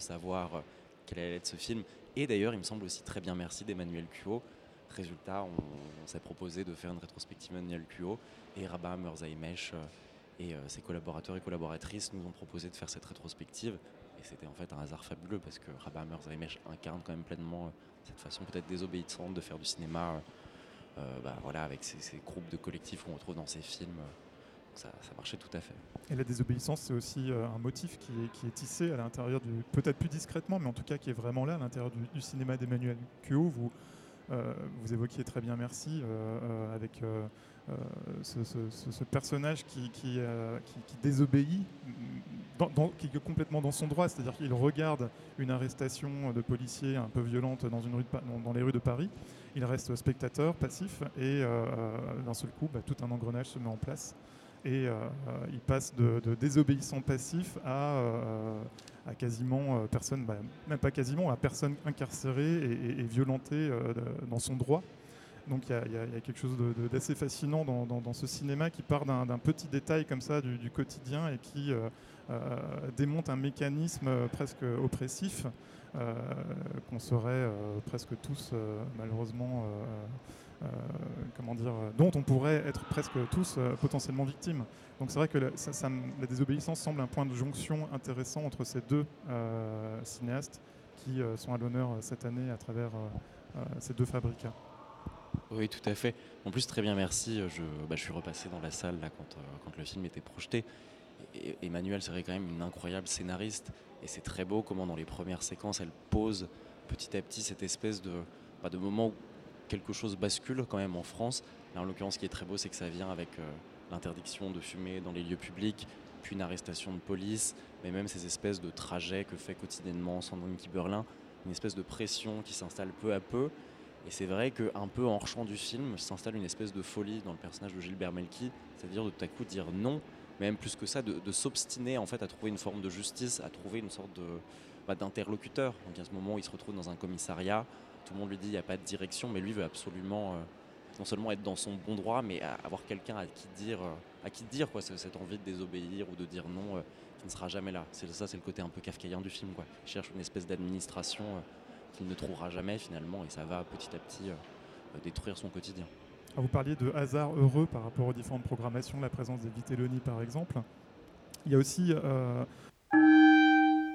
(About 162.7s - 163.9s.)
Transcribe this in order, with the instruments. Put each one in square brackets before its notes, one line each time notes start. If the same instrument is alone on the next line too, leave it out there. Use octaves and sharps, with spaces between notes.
[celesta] D#4 [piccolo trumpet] G5